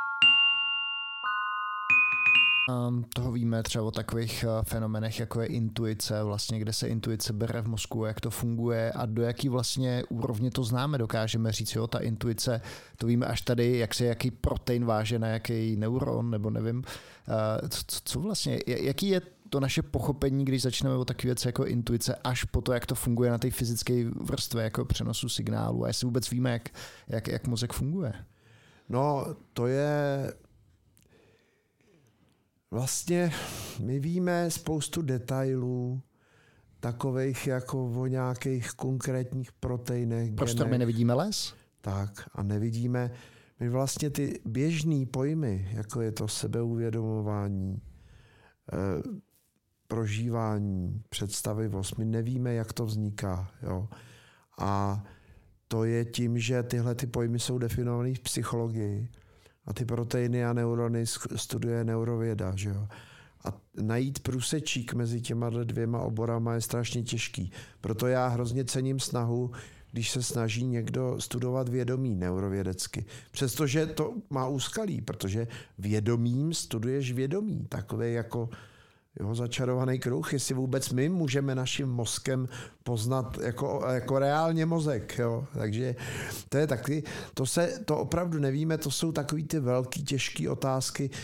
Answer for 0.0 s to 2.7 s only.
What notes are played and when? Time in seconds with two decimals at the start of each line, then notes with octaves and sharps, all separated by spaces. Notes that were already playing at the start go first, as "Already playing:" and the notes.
Already playing: A5 C#6 F6
0.22 F7
1.24 C6 D#6 F#6
1.90 D#7
2.12 D#7
2.26 D#7
2.35 F7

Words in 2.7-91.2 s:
um, toho víme třeba o takových uh, fenomenech, jako je intuice, vlastně, kde se intuice bere v mozku, jak to funguje a do jaký vlastně úrovně to známe, dokážeme říct, jo, ta intuice, to víme až tady, jak se jaký protein váže na jaký neuron, nebo nevím, uh, co, co vlastně, jaký je to naše pochopení, když začneme o takové věci jako intuice, až po to, jak to funguje na té fyzické vrstvě jako přenosu signálu a jestli vůbec víme, jak, jak, jak mozek funguje. No, to je vlastně, my víme spoustu detailů, takových jako o nějakých konkrétních proteinech. Proč my nevidíme les? Tak a nevidíme, my vlastně ty běžné pojmy, jako je to sebeuvědomování, eh, prožívání, představivost, my nevíme, jak to vzniká. Jo? A to je tím, že tyhle ty pojmy jsou definované v psychologii a ty proteiny a neurony studuje neurověda. Že jo? A najít průsečík mezi těma dvěma oborama je strašně těžký. Proto já hrozně cením snahu, když se snaží někdo studovat vědomí neurovědecky. Přestože to má úskalí, protože vědomím studuješ vědomí. Takové jako jo, začarovaný kruh, jestli vůbec my můžeme naším mozkem poznat jako, jako reálně mozek. Jo. Takže to je taky, to se, to opravdu nevíme, to jsou takový ty velký, těžké otázky.